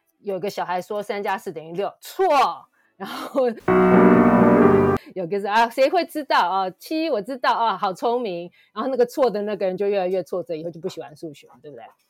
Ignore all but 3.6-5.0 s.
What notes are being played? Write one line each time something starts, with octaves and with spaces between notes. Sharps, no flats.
B1 F#4
B2 G3 A#3 D4
B1
B2 G3 A#3 D4
G#4
G1 G4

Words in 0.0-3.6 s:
有个小孩说三加四等于六，错。然后